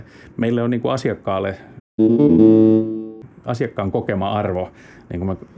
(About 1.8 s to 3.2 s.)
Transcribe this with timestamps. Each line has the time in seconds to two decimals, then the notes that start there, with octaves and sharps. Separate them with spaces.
1.98 A2
2.08 A#2
2.18 D3
2.28 E2
2.38 A2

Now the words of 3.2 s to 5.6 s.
asiakkaan kokema arvo, niin kuin me